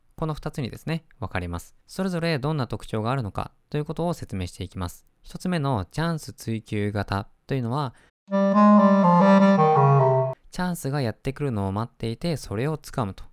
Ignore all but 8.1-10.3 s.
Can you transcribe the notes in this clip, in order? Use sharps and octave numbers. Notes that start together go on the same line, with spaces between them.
G3
G#3
G3
F3
G3
G3
D#3
C#3
C3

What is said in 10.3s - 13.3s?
チャンスがやってくるのを待っていて、それをつかむと。